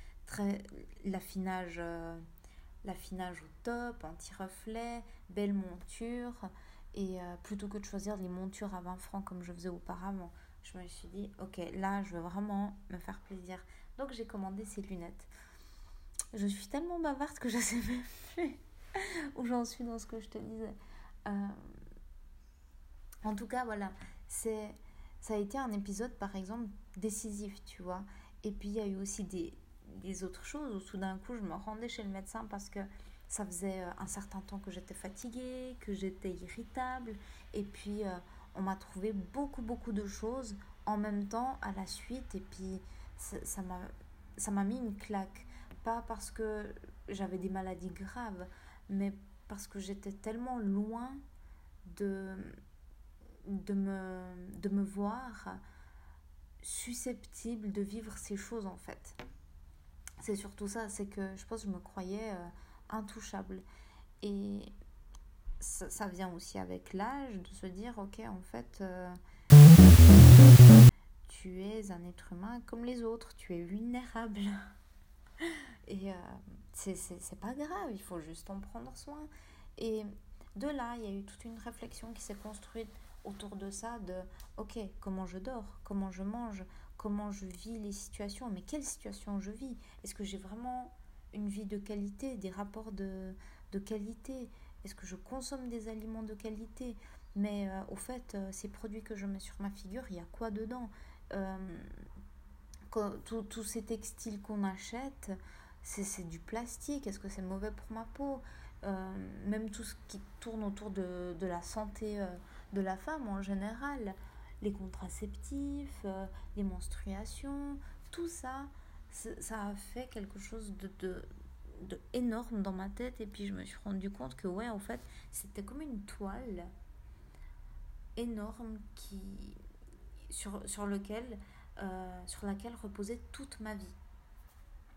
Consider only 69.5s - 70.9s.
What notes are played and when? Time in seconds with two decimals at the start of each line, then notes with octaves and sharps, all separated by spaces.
69.52 D3
69.65 E3
69.78 E2 F#3
69.98 E2
70.09 G3
70.18 B2
70.38 B2 C#4
70.59 B2
70.69 A3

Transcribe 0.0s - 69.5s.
très l'affinage euh, l'affinage au top, anti-reflet, belle monture. Et plutôt que de choisir les montures à 20 francs comme je faisais auparavant, je me suis dit, ok, là, je veux vraiment me faire plaisir. Donc, j'ai commandé ces lunettes. Je suis tellement bavarde que je sais même plus où j'en suis dans ce que je te disais. En tout cas, voilà, c'est ça a été un épisode, par exemple, décisif, tu vois. Et puis, il y a eu aussi des, des autres choses où tout d'un coup, je me rendais chez le médecin parce que ça faisait euh, un certain temps que j'étais fatiguée, que j'étais irritable. Et puis, euh, on m'a trouvé beaucoup, beaucoup de choses en même temps à la suite. Et puis, ça m'a ça mis une claque. Pas parce que j'avais des maladies graves, mais parce que j'étais tellement loin de de me, de me voir susceptible de vivre ces choses en fait. C'est surtout ça, c'est que je pense que je me croyais euh, intouchable. Et ça, vient aussi avec l'âge de se dire, ok, en fait, euh,